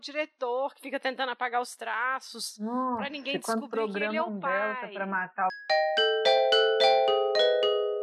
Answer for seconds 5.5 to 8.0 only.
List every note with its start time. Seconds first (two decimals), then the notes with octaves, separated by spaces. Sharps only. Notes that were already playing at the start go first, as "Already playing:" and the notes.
Already playing: G#6
5.70 D#5 G5
5.97 A4 G6
6.25 C5 E5 G5
6.52 A4 F#6
6.80 C5 E5 G5
7.08 G#4
7.35 B4 D#5
7.63 G#4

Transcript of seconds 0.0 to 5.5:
diretor que fica tentando apagar os traços para ninguém descobrir que ele é o pai. para matar